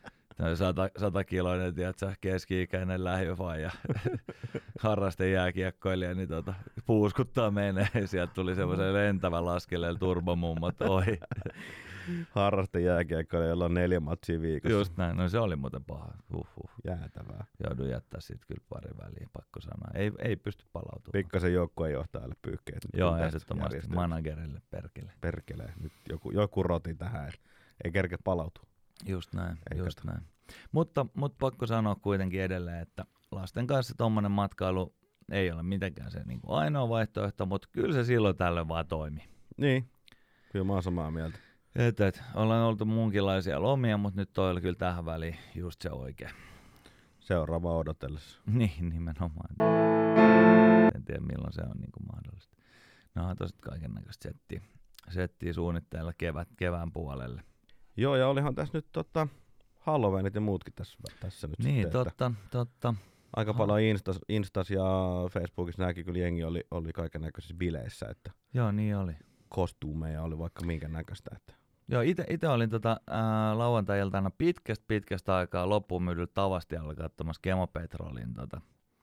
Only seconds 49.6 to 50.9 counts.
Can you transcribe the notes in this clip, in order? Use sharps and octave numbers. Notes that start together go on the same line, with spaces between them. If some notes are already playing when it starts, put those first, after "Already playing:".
Already playing: A2 E3 A3
A2 F3 A3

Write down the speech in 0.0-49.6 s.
Sata, sata kiloinen, tiedätkö, keski-ikäinen lähiöfaija, harraste jääkiekkoilija, niin tota, puuskuttaa menee. Sieltä tuli semmoisen lentävän laskeleella turbomummot ohi. Harraste jääkiekkoja, jolla on neljä matsia viikossa. Just näin, no se oli muuten paha. Huhhuh. Jäätävää. Joudun jättää siitä kyllä pari väliä, pakko sanoa. Ei, ei pysty palautumaan. Pikkasen joukkueen johtajalle pyyhkeet. Joo, ehdottomasti. Managerille perkele. Perkelee. Nyt joku, joku roti tähän, että ei kerke palautua. Just näin, Ei just kato. näin. Mutta, mutta pakko sanoa kuitenkin edelleen, että lasten kanssa tuommoinen matkailu ei ole mitenkään se niin kuin ainoa vaihtoehto, mutta kyllä se silloin tällöin vaan toimi. Niin. Kyllä mä oon samaa mieltä. Et, et, ollaan oltu muunkinlaisia lomia, mutta nyt toi oli kyllä tähän väliin just se oikea. Seuraava odotellessa. Niin, nimenomaan.